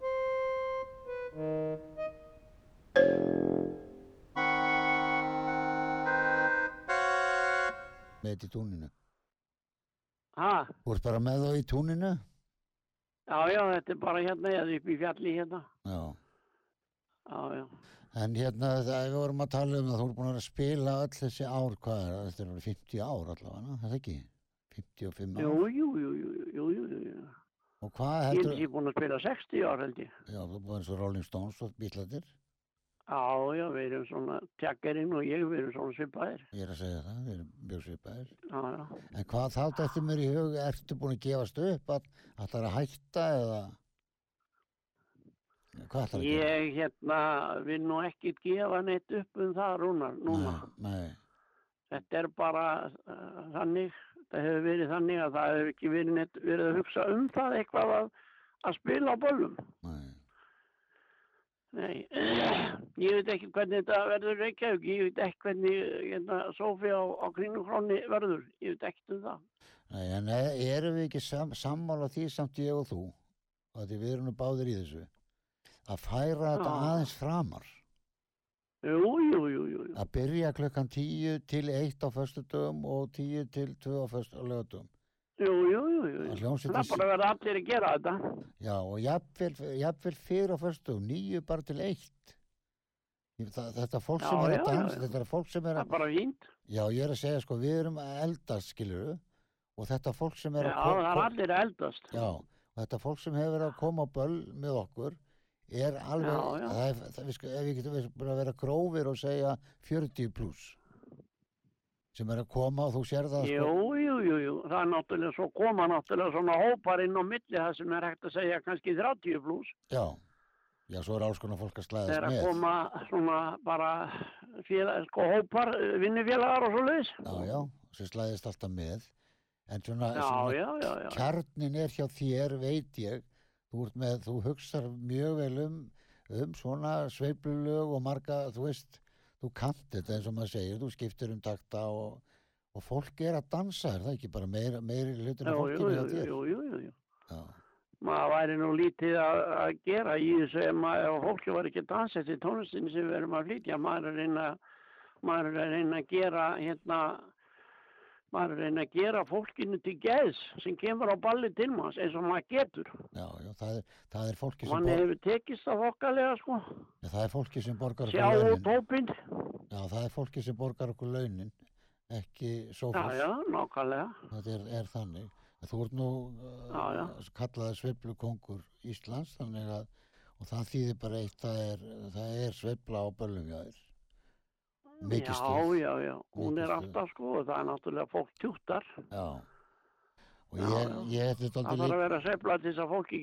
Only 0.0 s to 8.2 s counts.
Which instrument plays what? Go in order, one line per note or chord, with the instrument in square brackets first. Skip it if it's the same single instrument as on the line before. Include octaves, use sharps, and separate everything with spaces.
[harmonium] C5
B4
D#3
D#5
[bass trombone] F1 [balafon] C5 C#5
[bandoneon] D#3 C4 [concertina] F#5 B5 C#6
[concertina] F#5
D#4 B4 C5
F#4 C5 C#5 F5 F#5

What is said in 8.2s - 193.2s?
með þetta í túninu. Ha, Þú ert bara með þá í túninu? Já, já, þetta er bara hérna, eða upp í fjalli hérna. Já. Já, já. En hérna, það við vorum að tala um það, þú ert búin að að spila öll þessi ár, hvað er það? Þetta er alveg 50 ár allavega, er það ekki? 55 ár? Jú, jú, jú, jú, jú, jú. Og hvað Ég heldur, er ekki búin að spila 60 ár, held ég. já, þú er búin eins og Rolling Stones og Beatladir, Já, já, við erum svona, tjekkarinn og ég, við erum svona svipaðir. ég er að segja það, við erum mjög svipaðir. Já, já. En hvað þá þetta mér í hug, ertu búin að gefast upp að ætlar að hætta eða hvað ætlar að gera? Ég, hérna, vil nú ekkit gefa neitt upp um það, Rúnar, núna. Nei, nei, Þetta er bara uh, þannig, það hefur verið þannig að það hefur ekki verið, neitt, verið að hugsa um það eitthvað að, að spila á böllum. nei, Nei, ég veit ekki hvernig þetta verður Reykjavík, ég veit ekki hvernig hérna, Sofía á, á kringlukrónni verður, ég veit ekkert um það. nei, en e- erum við ekki sam, sammála því samt ég og þú, að við erum nú báðir í þessu, að færa þetta Já. aðeins framar, Jú, jú, jú, jú, að byrja klukkan 10 til 1 á föstudögum og 10 til 2 á föstu á lögatum. Jú, jú, jú, jú. Það er bara að vera allir að gera þetta. Já, og jafnvel, fyrir á föstudögum, 9 bara til 1. Ég- Það, þetta fólk sem Já, er já, að já, dansa, já. þetta er fólk sem er Það að er bara fínt. Já, ég er að segja sko, við erum að eldast, skiluru, og þetta fólk sem er Já, að ko- það er allir að eldast. Já, og þetta fólk sem hefur að koma á böll með okkur er alveg, Já, já. Það er, það, við, sko, ef við getum verið að vera grófir og segja 40 pluss sem er að koma og þú sér það Jú, sko, jú, jú, jú. Það er náttúrulega svo koma náttúrulega svona hópar inn á milli það sem er hægt að segja kannski 30 pluss. já, já, svo er alls konar fólk að Það slæðast er að með. koma svona bara félag, sko hópar, vinnufélagar og svo leiðis. Já, já, sem slæðist alltaf með, en svona, Já, svona já, kjarnin er hjá þér, veit ég, þú, með, þú hugsar mjög vel um, um svona sveiflulög og marga, þú veist, þú kannt þetta eins og maður segir, þú skiptir um takta og, og fólk er að dansa, er það ekki bara meiri, meiri hlutur jú, fólkinu hjá þér? jú, jú, jú, jú. Maður væri nú lítið að, að gera í þessu ef maður, ef fólki var ekki að dansa eftir tónlistinni sem við erum að flytja. Maður er að er að reyna að gera, hérna, maður að reyna að gera fólkinu til geðs sem kemur á balli til manns eins og maður getur. já, já, það er, það er fólki sem, Manni bor, hefur tekist það þokkalega, sko. já, það er fólki sem borgar okkur launin. Já, það er fólki sem borgar okkur launin, ekki Já, sófus. já, nákvæmlega. Þetta er, er þannig. Þú ert nú Já, já. uh, kallaði sveiflukongur Íslands, þannig að, og það þýðir bara eitt, það er, það er sveifla á böllum Mikið já, stuð. já, já. Hún Mikið er alltaf, sko, og það er náttúrulega fólk tjúttar. Já. Og Já, ég, já. ég þetta Það aldrei þarf að vera seifla til þess að fólki